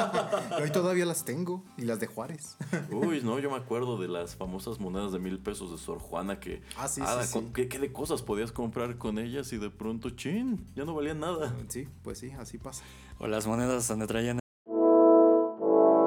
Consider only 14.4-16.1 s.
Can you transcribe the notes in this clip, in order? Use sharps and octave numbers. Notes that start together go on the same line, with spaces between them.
B2 A3 E4
G2 D3 A3 C#4 E4